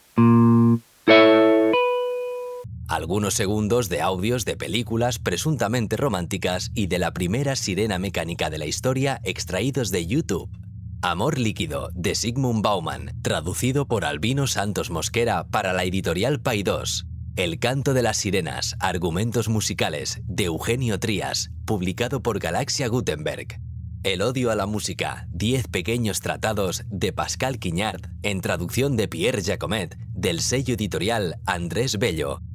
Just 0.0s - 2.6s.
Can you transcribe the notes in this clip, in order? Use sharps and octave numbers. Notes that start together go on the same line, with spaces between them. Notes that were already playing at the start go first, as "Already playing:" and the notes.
A#2
E4 A4 C#5 E5
B4